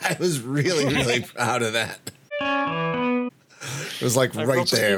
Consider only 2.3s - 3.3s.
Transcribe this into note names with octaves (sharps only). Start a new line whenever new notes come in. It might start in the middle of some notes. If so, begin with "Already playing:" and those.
Already playing: D5
C#4
E3
B3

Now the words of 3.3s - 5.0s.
It was like I've right there.